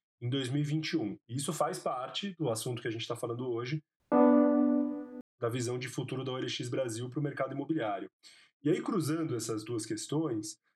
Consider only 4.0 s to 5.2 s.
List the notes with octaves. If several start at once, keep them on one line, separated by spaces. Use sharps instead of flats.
B3 D4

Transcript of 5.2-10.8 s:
da visão de futuro da OLX Brasil para o mercado imobiliário. E aí, cruzando essas duas questões,